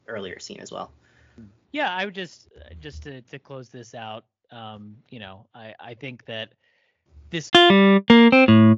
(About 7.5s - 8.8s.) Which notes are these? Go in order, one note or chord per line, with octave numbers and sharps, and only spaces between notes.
F4
G3
A#3
C4
A2